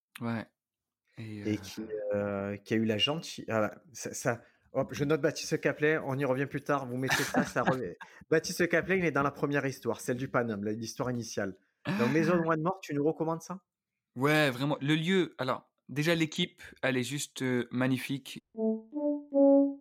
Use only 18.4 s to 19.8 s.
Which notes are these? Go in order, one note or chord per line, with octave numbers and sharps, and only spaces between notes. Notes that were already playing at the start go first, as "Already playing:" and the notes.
A3
D4
C#4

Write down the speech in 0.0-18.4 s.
Ouais. Et, et qui, euh, qui, a eu la gentille. Ah, ça, ça, Hop, je note Baptiste Caplet, on y revient plus tard, vous mettez ça, ça revient. Baptiste Caplet, il est dans la première histoire, celle du Paname, l'histoire initiale. Donc Maison de Mort, tu nous recommandes ça? Ouais, vraiment. Le lieu, alors, déjà l'équipe, elle est juste euh, magnifique.